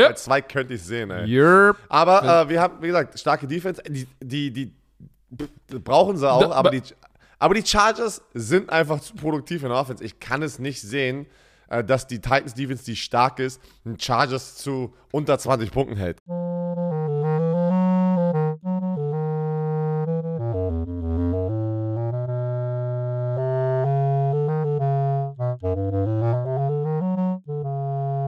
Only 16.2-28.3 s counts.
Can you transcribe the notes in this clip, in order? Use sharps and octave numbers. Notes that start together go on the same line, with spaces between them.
F3
F3
D#3
D3
D#3
E3
F3
F#3
F3
D#3
F#3
F#3
D3
D#3
E3
E3
A#2
F#2
E2
F2
E2
F2
F#2
A2
A#2
B2
B2
C3
C#3
D3
D#3
D3
C#3
B2
F#2
G2
G2
A2
A#2
B2
C3
C#3
D3
D#3
F#3
F#3
D3
C#3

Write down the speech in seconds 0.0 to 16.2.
Fall. Bei zwei könnte ich sehen, ey. Yep. Aber äh, wir haben, wie gesagt, starke Defense. Die, die, die brauchen sie auch, Da- aber die, aber die Chargers sind einfach zu produktiv in der Offense. Ich kann es nicht sehen, äh, dass die Titans Defense, die stark ist, den Chargers zu unter 20 Punkten hält.